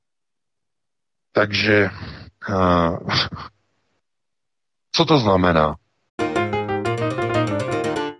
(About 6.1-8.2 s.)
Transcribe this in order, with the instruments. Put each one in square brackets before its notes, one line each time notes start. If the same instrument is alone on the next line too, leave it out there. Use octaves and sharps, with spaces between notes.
[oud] D#2 D#3 [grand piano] F4
[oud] G#2 [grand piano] F4
[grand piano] G#4
G4
[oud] A#2 [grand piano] F4
[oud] A#2 [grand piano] D#4
[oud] C3
[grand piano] F4
[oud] A#2
[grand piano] F4
[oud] A#2 [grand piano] D#4
[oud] G#2 [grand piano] D4
[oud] C3
[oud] D#2 D#3 [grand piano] F4
[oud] D#2 D#3
D3 D4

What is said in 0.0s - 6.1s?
Takže uh, co to znamená?